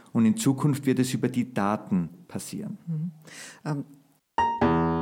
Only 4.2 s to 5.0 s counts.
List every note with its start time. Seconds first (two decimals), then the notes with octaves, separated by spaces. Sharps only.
4.38 A#5
4.61 E2